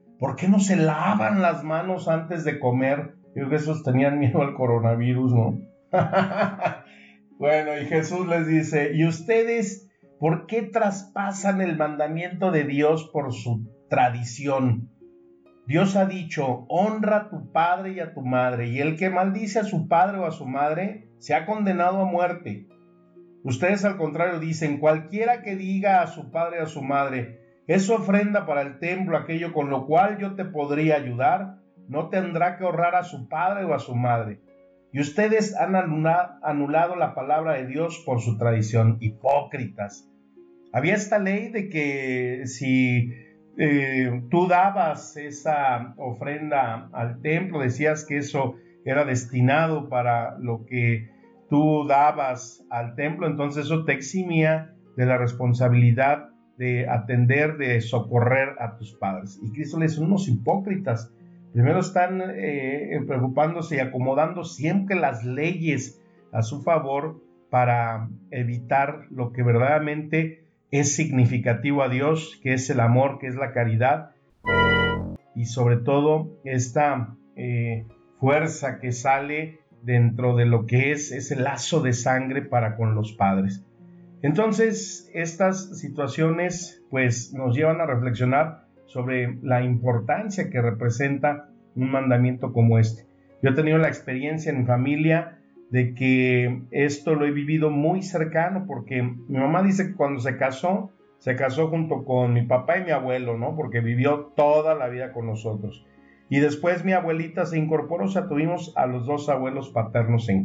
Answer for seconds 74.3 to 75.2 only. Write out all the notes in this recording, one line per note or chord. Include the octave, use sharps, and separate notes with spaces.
F1 E2 A#4 B5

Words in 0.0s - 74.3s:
¿Por qué no se lavan las manos antes de comer? Yo creo que esos tenían miedo al coronavirus, ¿no? bueno, y Jesús les dice, ¿y ustedes por qué traspasan el mandamiento de Dios por su tradición? Dios ha dicho, honra a tu padre y a tu madre, y el que maldice a su padre o a su madre se ha condenado a muerte. Ustedes al contrario dicen, cualquiera que diga a su padre o a su madre, es ofrenda para el templo aquello con lo cual yo te podría ayudar, no tendrá que honrar a su padre o a su madre. Y ustedes han anulado la palabra de Dios por su tradición, hipócritas. Había esta ley de que si eh, tú dabas esa ofrenda al templo, decías que eso era destinado para lo que tú dabas al templo, entonces eso te eximía de la responsabilidad de atender, de socorrer a tus padres. Y Cristo les dice, unos hipócritas, primero están eh, preocupándose y acomodando siempre las leyes a su favor para evitar lo que verdaderamente es significativo a Dios, que es el amor, que es la caridad